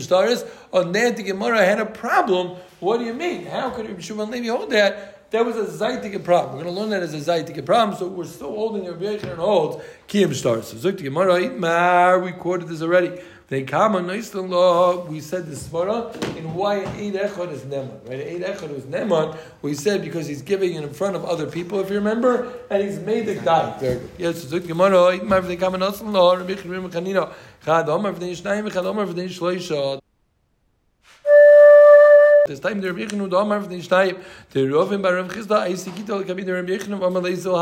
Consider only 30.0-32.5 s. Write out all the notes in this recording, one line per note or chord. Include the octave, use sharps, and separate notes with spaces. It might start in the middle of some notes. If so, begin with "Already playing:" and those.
D5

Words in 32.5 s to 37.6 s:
This time the Rabbi Yechonu, the Omer v'dei Shnayim. The Rovim bar Rav Chisda, Eisikito l'kabid the Rabbi Yechonu, Omer leizil